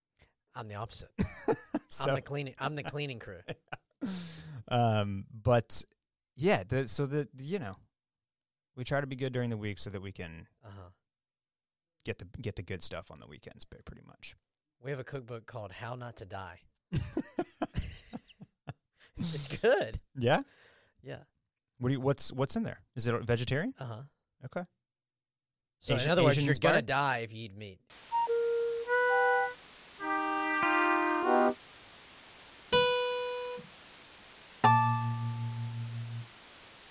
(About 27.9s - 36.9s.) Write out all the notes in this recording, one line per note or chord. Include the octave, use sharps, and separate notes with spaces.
A#5
A#4
B4
G5
D#4 G4
D#4 F4
B3 D#4 F#4 G4
B4
A#2 A5 D6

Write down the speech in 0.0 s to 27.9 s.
I'm the opposite. So I'm the cleaning. I'm the cleaning crew. um, but yeah, the, so the you know, we try to be good during the week so that we can Uh huh. get the get the good stuff on the weekends, pretty much. We have a cookbook called "How Not to Die." it's good. Yeah. Yeah. What do you, what's what's in there? Is it vegetarian? Uh huh. Okay. So Asian- in other words, Asian you're gonna die if you eat meat.